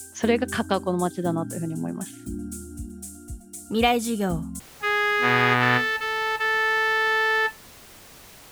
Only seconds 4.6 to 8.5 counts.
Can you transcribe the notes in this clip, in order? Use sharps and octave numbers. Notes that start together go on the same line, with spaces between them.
G#4
B2
A4
A4
A4